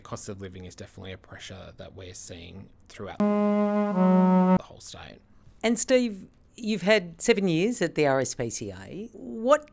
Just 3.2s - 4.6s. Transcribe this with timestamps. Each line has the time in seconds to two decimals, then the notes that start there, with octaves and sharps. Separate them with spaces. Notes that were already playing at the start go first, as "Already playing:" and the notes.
Already playing: G#3
3.93 F#3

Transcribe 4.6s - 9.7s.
the whole state. And Steve, You've had seven years at the RSPCA. What